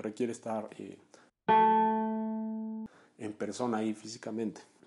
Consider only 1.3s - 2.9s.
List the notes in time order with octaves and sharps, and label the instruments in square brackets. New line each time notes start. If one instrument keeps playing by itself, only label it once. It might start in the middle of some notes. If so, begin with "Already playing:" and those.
[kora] A3